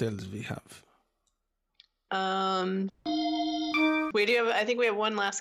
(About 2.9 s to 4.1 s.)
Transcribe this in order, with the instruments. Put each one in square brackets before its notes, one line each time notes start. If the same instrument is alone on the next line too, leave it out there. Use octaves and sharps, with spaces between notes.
[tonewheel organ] D#4 F5
[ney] D#4 [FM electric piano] D6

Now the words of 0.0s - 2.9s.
else we have? Um,